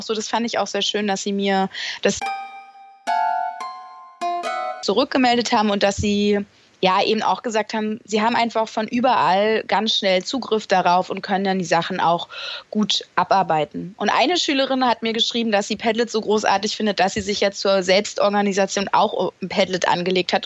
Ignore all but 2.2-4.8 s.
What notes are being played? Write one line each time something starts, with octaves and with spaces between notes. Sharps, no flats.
G5 D#6
F5 F#5 G#5 A5
C6
F4
D#5 E5 F#5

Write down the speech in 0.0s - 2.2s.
auch so. Das fand ich auch sehr schön, dass sie mir das